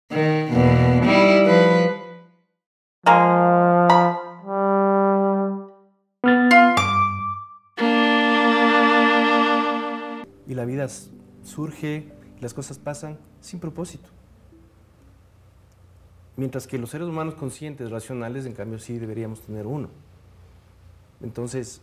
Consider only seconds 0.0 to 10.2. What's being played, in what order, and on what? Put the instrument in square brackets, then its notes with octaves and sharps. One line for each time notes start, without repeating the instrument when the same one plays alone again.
[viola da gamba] D#3
E2 B2 A#3
G3 D#4 E4
F3 B4
[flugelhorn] F3 [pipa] G#3 A#3
[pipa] B5
[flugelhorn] G3
[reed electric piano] B3 F6 A6
[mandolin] F4
[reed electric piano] G2 [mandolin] D6
[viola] A#3 D4